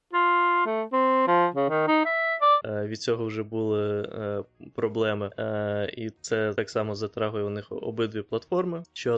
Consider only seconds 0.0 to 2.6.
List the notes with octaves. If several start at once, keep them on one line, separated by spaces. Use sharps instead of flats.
F4
A3
C4
F3
C#3
D#3
D#4
E5
D5